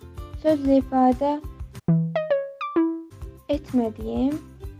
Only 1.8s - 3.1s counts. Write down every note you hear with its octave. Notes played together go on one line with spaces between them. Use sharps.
E3
D#5
C#5
D6
E4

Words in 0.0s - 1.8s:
sözlə ifadə